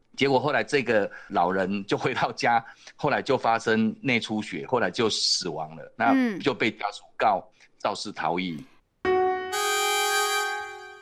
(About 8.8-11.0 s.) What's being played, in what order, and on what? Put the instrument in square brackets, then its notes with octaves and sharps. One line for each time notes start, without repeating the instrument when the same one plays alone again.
[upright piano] F#4
[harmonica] G#4 G5